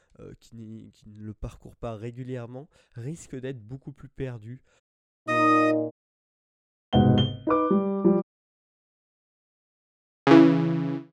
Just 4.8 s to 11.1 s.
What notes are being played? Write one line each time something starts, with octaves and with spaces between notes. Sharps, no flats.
A#2 D#4 D#5 D#6
F1 G#2 B2 F#5 G7
G7
D#4 B4 D6
G3
F3 G3
C#3 E3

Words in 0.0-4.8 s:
euh, qui, ne le parcourent pas régulièrement, risquent d'être beaucoup plus perdus